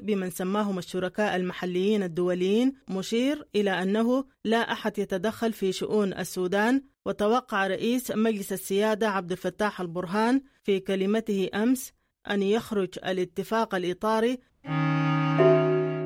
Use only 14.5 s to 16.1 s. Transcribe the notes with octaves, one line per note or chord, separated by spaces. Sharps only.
D#3 C#4
F#4 E5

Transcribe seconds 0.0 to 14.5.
بمن سماهم الشركاء المحليين الدوليين مشير إلى أنه لا أحد يتدخل في شؤون السودان وتوقع رئيس مجلس السيادة عبد الفتاح البرهان في كلمته أمس أن يخرج الاتفاق الإطاري